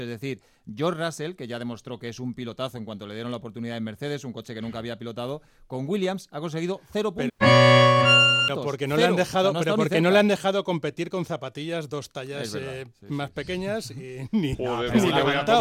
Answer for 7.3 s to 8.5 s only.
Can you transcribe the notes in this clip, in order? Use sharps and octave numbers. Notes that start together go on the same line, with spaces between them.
B2 C#5 D5 C#6
F6